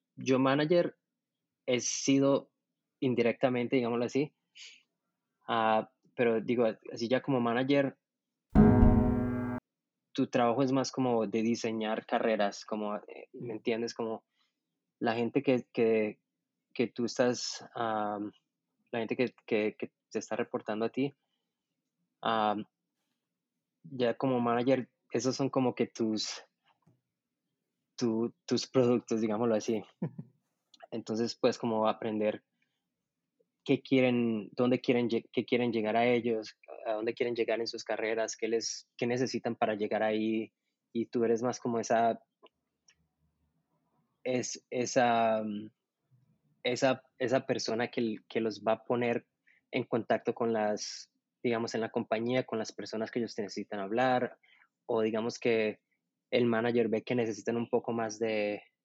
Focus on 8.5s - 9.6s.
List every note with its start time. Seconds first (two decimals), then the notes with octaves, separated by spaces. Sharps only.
8.55 G#2 B2 A3
8.82 A3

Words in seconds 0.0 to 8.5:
yo manager he sido indirectamente, digámoslo así, uh, pero digo, así ya como manager,